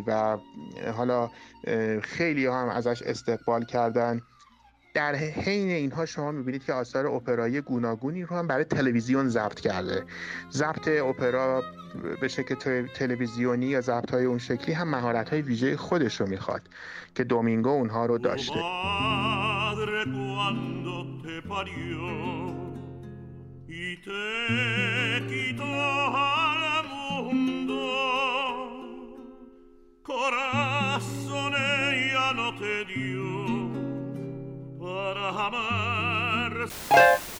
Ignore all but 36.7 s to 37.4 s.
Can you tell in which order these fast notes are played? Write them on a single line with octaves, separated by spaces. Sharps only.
G#5 F5 C5 D5